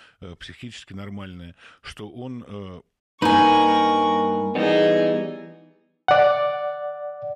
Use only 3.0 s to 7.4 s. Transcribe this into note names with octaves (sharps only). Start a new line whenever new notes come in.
G2 A#3 D#4 A#4 B4 G#5 C#6
E3 G3 B3 D#4 G#4
D5 F#5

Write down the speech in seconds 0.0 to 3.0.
э, психически нормальная, что он э,